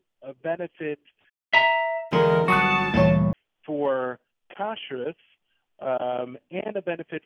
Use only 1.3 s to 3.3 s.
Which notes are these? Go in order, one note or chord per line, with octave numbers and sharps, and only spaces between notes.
E5 A#5
E2 D3 G#3 A#4
G1 F#3 F#4 A5 C#6 D#6 F#6
D2 G2 A#2 E3 A3 C#5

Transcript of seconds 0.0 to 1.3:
a benefit